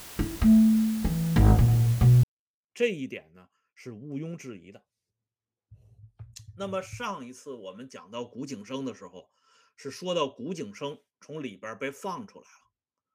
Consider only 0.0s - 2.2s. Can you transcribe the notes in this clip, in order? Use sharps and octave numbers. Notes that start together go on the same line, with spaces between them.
E4
A3
E3
G#1
A#2
B2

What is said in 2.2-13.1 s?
这一点呢是毋庸置疑的。那么上一次我们讲到古井生的时候，是说到古井生从里边被放出来了，